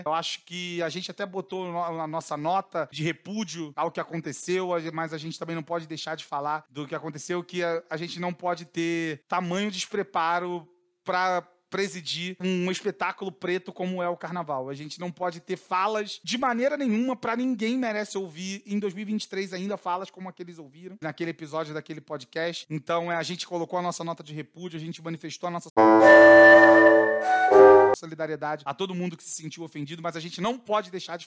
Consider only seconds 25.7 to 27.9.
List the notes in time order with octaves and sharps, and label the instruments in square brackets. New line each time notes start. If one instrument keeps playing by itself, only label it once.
[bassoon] A2
[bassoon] A2 [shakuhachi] D5
[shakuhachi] F#5
[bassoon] G#2 [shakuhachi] G4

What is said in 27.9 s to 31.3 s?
solidariedade a todo mundo que se sentiu ofendido, mas a gente não pode deixar de